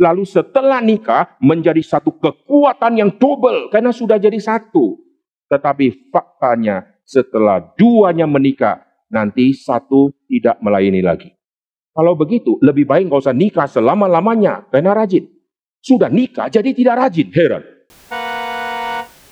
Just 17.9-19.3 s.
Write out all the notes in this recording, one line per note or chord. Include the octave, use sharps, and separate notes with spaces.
A#3 B4 F#5 A#5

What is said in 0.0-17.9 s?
Lalu setelah nikah menjadi satu kekuatan yang double karena sudah jadi satu. Tetapi faktanya setelah duanya menikah, nanti satu tidak melayani lagi. Kalau begitu, lebih baik nggak usah nikah selama-lamanya karena rajin. Sudah nikah jadi tidak rajin, heran.